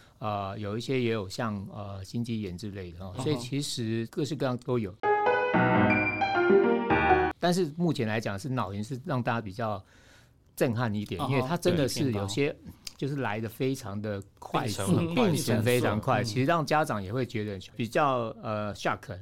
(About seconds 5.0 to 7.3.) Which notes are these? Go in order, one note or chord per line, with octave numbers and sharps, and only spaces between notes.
G#4
B4
B1
G#2
D7
G5
F4
G3
A#3
D#2
F#4